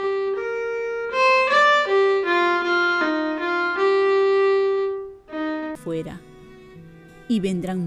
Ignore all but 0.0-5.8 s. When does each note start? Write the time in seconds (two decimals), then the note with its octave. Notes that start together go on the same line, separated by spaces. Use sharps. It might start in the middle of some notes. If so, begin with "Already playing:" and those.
Already playing: G4
0.36 A#4
1.11 C5
1.49 D5
1.87 G4
2.25 F4
2.63 F4
3.01 D#4
3.39 F4
3.78 G4
5.30 D#4